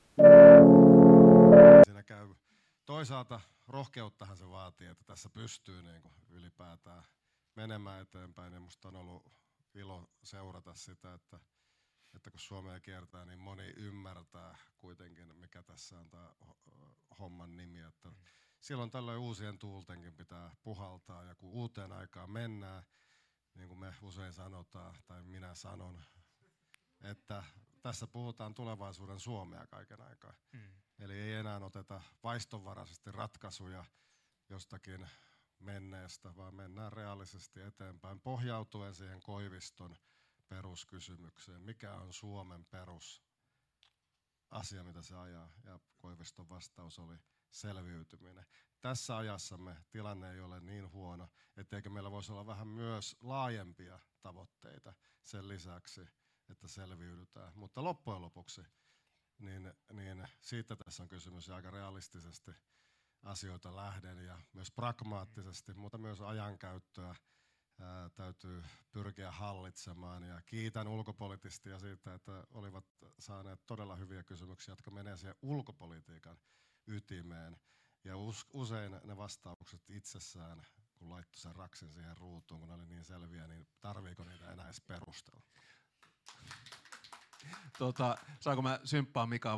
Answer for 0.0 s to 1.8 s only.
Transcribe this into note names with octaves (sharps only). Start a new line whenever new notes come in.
C#3 F3 A3 C#4 D5
D5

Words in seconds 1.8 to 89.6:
siinä käy. Toisaalta rohkeuttahan se vaatii, että tässä pystyy niin kuin ylipäätään menemään eteenpäin. Ja musta on ollut ilo seurata sitä, että, että kun Suomea kiertää, niin moni ymmärtää kuitenkin, mikä tässä on tämä homman nimi. Että silloin tällöin uusien tuultenkin pitää puhaltaa ja kun uuteen aikaan mennään, niin kuin me usein sanotaan, tai minä sanon, että tässä puhutaan tulevaisuuden Suomea kaiken aikaa. Mm. Eli ei enää oteta vaistonvaraisesti ratkaisuja jostakin menneestä, vaan mennään reaalisesti eteenpäin pohjautuen siihen Koiviston peruskysymykseen. Mikä on Suomen perus asia, mitä se ajaa? Ja Koiviston vastaus oli selviytyminen. Tässä ajassamme tilanne ei ole niin huono, etteikö meillä voisi olla vähän myös laajempia tavoitteita sen lisäksi, että selviydytään. Mutta loppujen lopuksi niin, niin siitä tässä on kysymys ja aika realistisesti asioita lähden ja myös pragmaattisesti, mutta myös ajankäyttöä ää, täytyy pyrkiä hallitsemaan. Ja kiitän ulkopolitistia siitä, että olivat saaneet todella hyviä kysymyksiä, jotka menee siihen ulkopolitiikan ytimeen. Ja us, usein ne vastaukset itsessään, kun laittoi sen raksin siihen ruutuun, kun ne oli niin selviä, niin tarviiko niitä enää edes perustella? Tota, saanko mä symppaa Mika